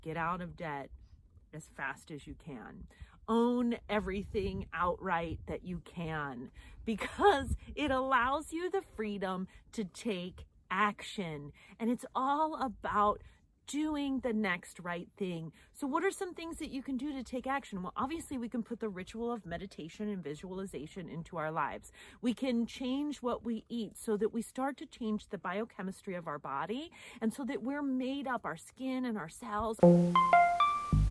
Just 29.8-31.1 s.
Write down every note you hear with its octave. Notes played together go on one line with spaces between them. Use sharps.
F3
C6
F5
D6
G#1